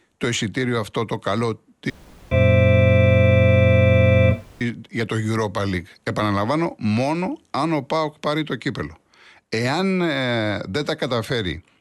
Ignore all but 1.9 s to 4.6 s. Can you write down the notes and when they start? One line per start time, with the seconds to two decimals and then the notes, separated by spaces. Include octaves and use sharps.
2.31 F#2 A#2 C5 E5 D6